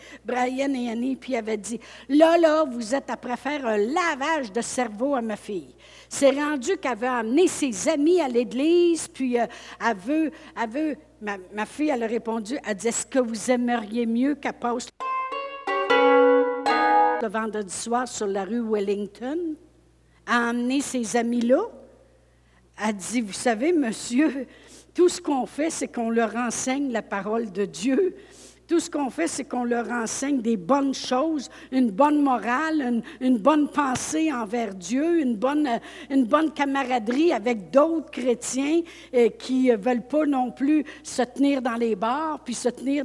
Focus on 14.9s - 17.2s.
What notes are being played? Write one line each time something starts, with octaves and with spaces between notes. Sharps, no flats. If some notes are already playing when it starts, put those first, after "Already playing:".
C5
C#5
G4 C#5
C#4 B4 C#5
B3 D#4 G#5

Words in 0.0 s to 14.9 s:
Brian et Annie, puis il avait dit Là, là, vous êtes après faire un lavage de cerveau à ma fille. C'est rendu qu'elle veut amener ses amis à l'église, puis euh, elle veut, elle Ma, fille, elle a répondu, elle dit, est-ce que vous aimeriez mieux qu'elle passe